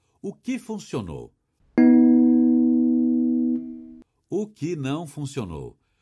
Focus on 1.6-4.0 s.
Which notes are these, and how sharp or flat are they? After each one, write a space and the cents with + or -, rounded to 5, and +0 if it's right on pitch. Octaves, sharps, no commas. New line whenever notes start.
B3 +0 D#4 +45